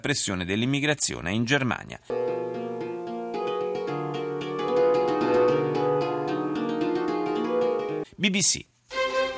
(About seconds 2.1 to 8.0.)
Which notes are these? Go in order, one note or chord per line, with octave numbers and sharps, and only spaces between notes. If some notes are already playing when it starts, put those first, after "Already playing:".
Already playing: B2 A#3 G#4 A#4 D5
F3
A#3
F3
A#3
F#3 G#4 B4
B4 D#5
F#3
F#4 A#4
D3 F4 G#4
D3 F#4 A#4
F#3 A#4 D5
G#4 B4
B3
F4 G#4
F#3 F4 G#4
D#4 F#4
B2 D4 F4
D#4 F#4
D3 F#4 A#4
D3 G#4 B4
D3 F4 G#4
F#3 D#4
A#3 D4
D#4
F3 D4 F4
D#4 F#4
F3 F4 G#4
F#4 A#4
A#3 D5
G#4 B4
G#3 F#4 A#4
F#4 A#4
D#3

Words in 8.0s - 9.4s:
BBC.